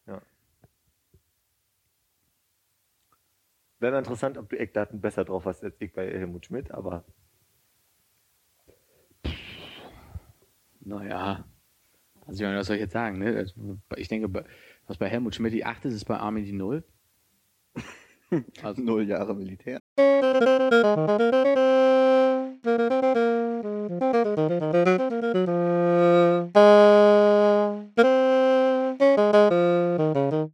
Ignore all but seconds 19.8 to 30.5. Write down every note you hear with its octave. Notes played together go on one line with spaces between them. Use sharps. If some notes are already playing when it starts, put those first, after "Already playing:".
C#4
C4
C4
A#3
C4
C4
A#3
G#3
D#3
G#3
A#3
C4
C#4
C4
A#3
A#3
C4
C4
A#3
G#3
F3
C4
A#3
G#3
D#3
F3
D#3
F3
F#3
C4
A#3
A#3
F#3
F3
G#3
A#3
C4
C#4
G#3
G#3
F3
D#3
C#3
D#3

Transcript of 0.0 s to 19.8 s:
ja. Wäre mal interessant, ob du Eckdaten besser drauf hast als ich bei Helmut Schmidt, aber Naja. Also was soll ich jetzt sagen? Ne? Also, ich denke, was bei Helmut Schmidt die 8 ist, ist bei Armin die 0. Also Null Jahre Militär.